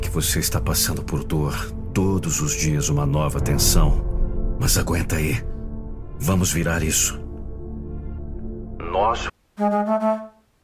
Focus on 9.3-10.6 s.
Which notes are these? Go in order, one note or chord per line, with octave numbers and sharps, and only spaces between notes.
G#3
G#3
A3
A3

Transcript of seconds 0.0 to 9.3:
que você está passando por dor. Todos os dias uma nova tensão. Mas aguenta aí. Vamos virar isso. Nós